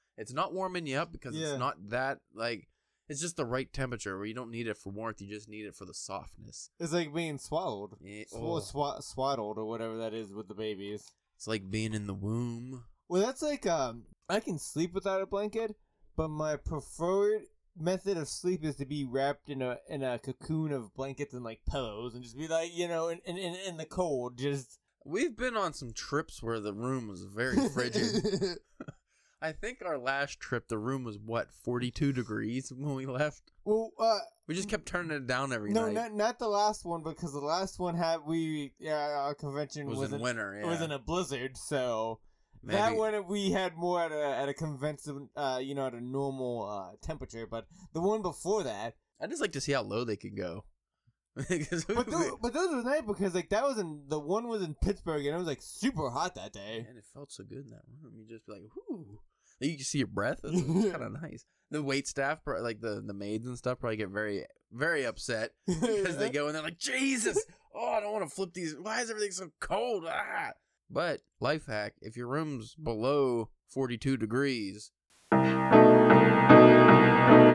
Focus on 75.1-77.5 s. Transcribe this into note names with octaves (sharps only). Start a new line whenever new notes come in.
C2
B2 A3 D#4
C2
B2 A3 D#4
C2
B2 A3 D#4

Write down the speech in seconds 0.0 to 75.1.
It's not warming you up because Yeah. it's not that like. It's just the right temperature where you don't need it for warmth. You just need it for the softness. It's like being swaddled. Yeah, oh. swa- swaddled or whatever that is with the babies. It's like being in the womb. Well, that's like um, I can sleep without a blanket, but my preferred method of sleep is to be wrapped in a in a cocoon of blankets and like pillows, and just be like you know in in, in, the cold, just We've been on some trips where the room was very frigid. I think our last trip, the room was what, 42 degrees when we left? well, uh, We just kept turning it down every no, night. not not the last one because the last one had we yeah our convention was, was in in, winter, it was in a blizzard, so. Maybe. That one we had more at a at a convention, uh, you know, at a normal uh, temperature. But the one before that, I just like to see how low they can go. but those, but those were nice because like that was in the one was in Pittsburgh and it was like super hot that day. And it felt so good in that room. You just be like, whoo. You can see your breath. It's, it's kind of nice. The wait staff, like the, the maids and stuff, probably get very, very upset because they go and they're like, Jesus, oh, I don't want to flip these. Why is everything so cold? Ah. But life hack: if your room's below forty-two degrees,